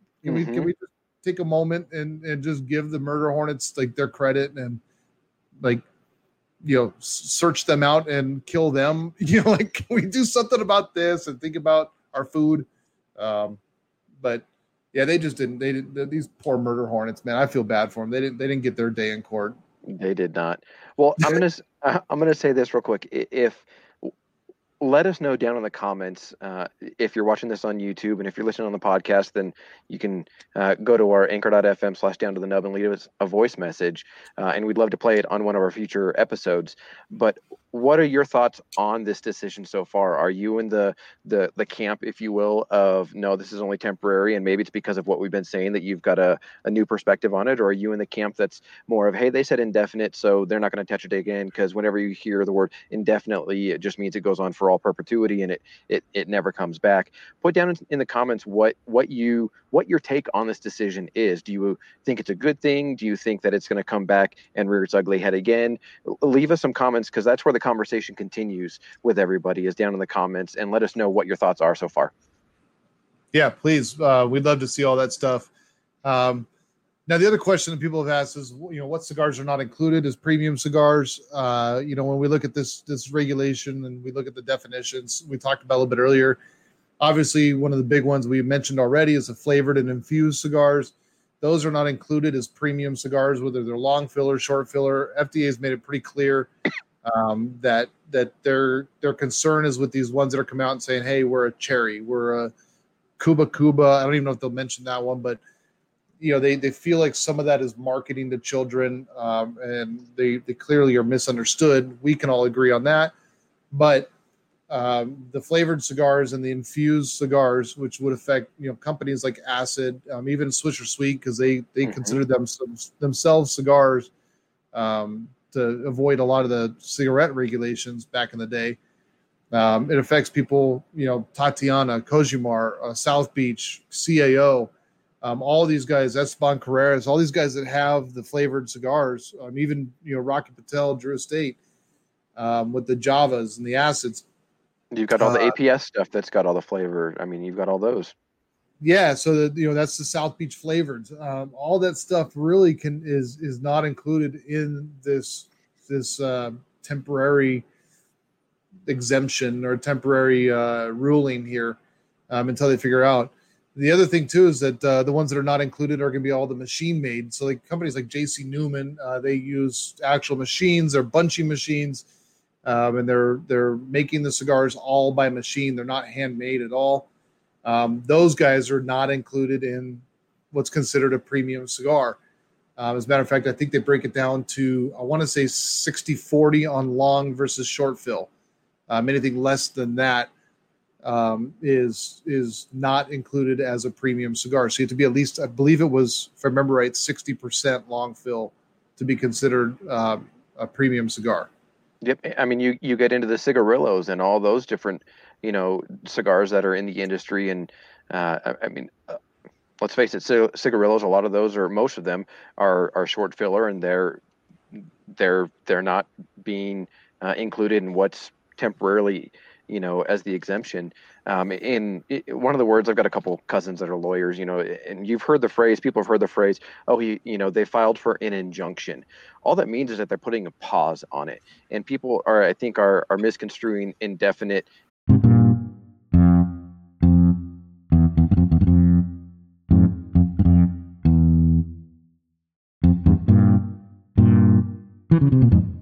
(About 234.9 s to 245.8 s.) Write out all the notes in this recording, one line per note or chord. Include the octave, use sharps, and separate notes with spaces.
G#2 C3
G2 A#2
F2
F2
E2
E2
G2
F2
E2
G2
F2
F2 G#2
F2
G2
F2
E2
F2
E2 G2
G2 A#2
G2 A#2
E3
C#3
C3
A#2
F2 G#2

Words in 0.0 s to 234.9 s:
Can we can Mhm. we just take a moment and and just give the murder hornets like their credit and like you know search them out and kill them? You know, like can we do something about this and think about our food? Um, but yeah, they just didn't. They didn't. These poor murder hornets, man. I feel bad for them. They didn't. They didn't get their day in court. They did not. Well, I'm gonna uh, I'm gonna say this real quick. If let us know down in the comments uh, if you're watching this on YouTube and if you're listening on the podcast, then you can uh, go to our anchor.fm slash down to the nub and leave us a voice message, uh, and we'd love to play it on one of our future episodes. But what are your thoughts on this decision so far? Are you in the the the camp, if you will, of no, this is only temporary, and maybe it's because of what we've been saying that you've got a, a new perspective on it, or are you in the camp that's more of hey, they said indefinite, so they're not going to touch it again? Because whenever you hear the word indefinitely, it just means it goes on for all perpetuity and it it it never comes back. Put down in, the comments what what you what your take on this decision is. Do you think it's a good thing? Do you think that it's going to come back and rear its ugly head again? Leave us some comments because that's where the conversation continues with everybody is down in the comments and let us know what your thoughts are so far. Yeah, please. Uh, we'd love to see all that stuff. Um, now, the other question that people have asked is, you know, what cigars are not included as premium cigars? Uh, you know, when we look at this this regulation and we look at the definitions, we talked about a little bit earlier. Obviously, one of the big ones we mentioned already is the flavored and infused cigars. Those are not included as premium cigars, whether they're long filler, short filler. FDA has made it pretty clear um, that that their their concern is with these ones that are coming out and saying, "Hey, we're a cherry, we're a Cuba Cuba." I don't even know if they'll mention that one, but you know, they they feel like some of that is marketing to children, um, and they they clearly are misunderstood. We can all agree on that, but um, the flavored cigars and the infused cigars, which would affect you know companies like Acid, um, even Swisher Sweet, because they they mm-hmm. consider them themselves cigars. Um, to avoid a lot of the cigarette regulations back in the day. Um, it affects people, you know, Tatiana, Kojimar, uh, South Beach, CAO, um, all these guys, Esteban Carreras, all these guys that have the flavored cigars, um, even, you know, Rocky Patel, Drew Estate, um, with the Javas and the acids. You've got all the uh, APS stuff that's got all the flavor. I mean, you've got all those yeah so the, you know that's the south beach flavors. Um, all that stuff really can is is not included in this this uh, temporary exemption or temporary uh, ruling here um, until they figure out. The other thing too is that uh, the ones that are not included are going to be all the machine made. So like companies like jc newman uh, they use actual machines or bunching machines um, and they're they're making the cigars all by machine. They're not handmade at all um, those guys are not included in what's considered a premium cigar. Um, as a matter of fact, I think they break it down to, I want to say 60 40 on long versus short fill. Um, anything less than that um, is is not included as a premium cigar. So you have to be at least, I believe it was, if I remember right, 60% long fill to be considered um, a premium cigar. Yep. I mean, you, you get into the cigarillos and all those different you know cigars that are in the industry and uh, I, I, mean uh, let's face it cigarillos a lot of those or most of them are are short filler and they're they're they're not being uh, included in what's temporarily you know, as the exemption. Um, in one of the words, I've got a couple cousins that are lawyers, you know, and you've heard the phrase, people have heard the phrase, oh, he, you know, they filed for an injunction. All that means is that they're putting a pause on it. And people are, I think, are, are misconstruing indefinite